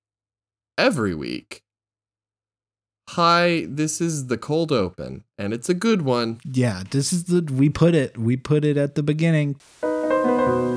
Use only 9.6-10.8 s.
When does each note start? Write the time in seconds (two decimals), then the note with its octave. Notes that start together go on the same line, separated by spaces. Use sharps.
9.83 D#4 B4
10.03 D#4
10.10 C5
10.24 B3 B4
10.39 C5
10.46 B2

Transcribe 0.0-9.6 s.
every week, Hi, this is the cold open, and it's a good one. Yeah, this is the we put it we put it at the beginning.